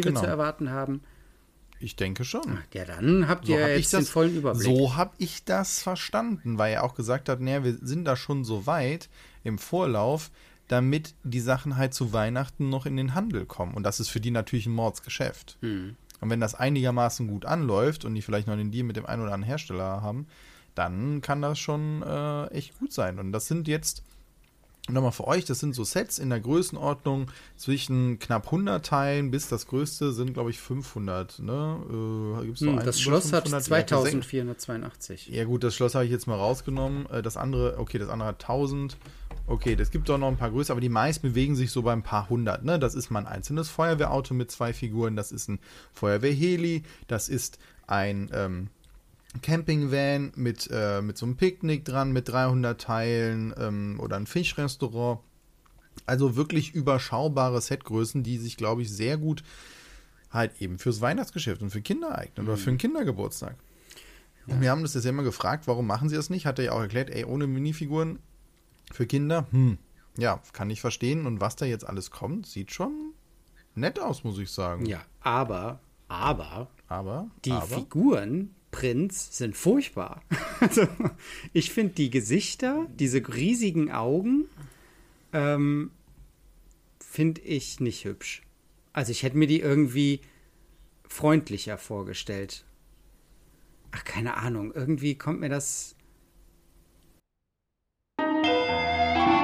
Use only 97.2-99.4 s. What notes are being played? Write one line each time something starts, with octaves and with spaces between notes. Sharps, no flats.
D#4 A#5
B4 F5 E7 G7
E2
E4 G5 C#6
D4 A5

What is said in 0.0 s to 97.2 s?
genau. wir zu erwarten haben. Ich denke schon. Ja, dann habt ihr hab jetzt den vollen Überblick. So habe ich das verstanden, weil er auch gesagt hat, naja, wir sind da schon so weit im Vorlauf, damit die Sachen halt zu Weihnachten noch in den Handel kommen. Und das ist für die natürlich ein Mordsgeschäft. Hm. Und wenn das einigermaßen gut anläuft und die vielleicht noch den Deal mit dem einen oder anderen Hersteller haben, dann kann das schon äh, echt gut sein. Und das sind jetzt, nochmal für euch, das sind so Sets in der Größenordnung zwischen knapp 100 Teilen bis das größte sind, glaube ich, 500. Ne? Äh, gibt's Hm, das Schloss hat 500? Ja, das- 2482. ja gut, das Schloss habe ich jetzt mal rausgenommen. Äh, Das andere, okay, das andere hat 1000. Okay, das gibt doch noch ein paar Größe, aber die meisten bewegen sich so bei ein paar hundert. Ne? Das ist mal ein einzelnes Feuerwehrauto mit zwei Figuren, das ist ein Feuerwehrheli, das ist ein ähm, Campingvan mit, äh, mit so einem Picknick dran, mit 300 Teilen ähm, oder ein Fischrestaurant. Also wirklich überschaubare Setgrößen, die sich, glaube ich, sehr gut halt eben fürs Weihnachtsgeschäft und für Kinder eignen oder für einen Kindergeburtstag. Und wir haben das jetzt ja immer gefragt, warum machen sie das nicht? Hat er ja auch erklärt, ey, ohne Minifiguren für Kinder, hm, ja, kann ich verstehen. Und was da jetzt alles kommt, sieht schon nett aus, muss ich sagen. Ja, aber, aber, Aber, die aber, Figuren, Prints, sind furchtbar. Also, ich finde die Gesichter, diese riesigen Augen, ähm, finde ich nicht hübsch. Also, ich hätte mir die irgendwie freundlicher vorgestellt. Ach, keine Ahnung. Irgendwie kommt mir das.